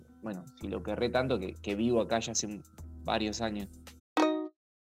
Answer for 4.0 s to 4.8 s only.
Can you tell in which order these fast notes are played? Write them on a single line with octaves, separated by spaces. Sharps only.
D#4 F#4 D#5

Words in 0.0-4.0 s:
Bueno, si lo querré tanto que, vivo acá ya hace varios años.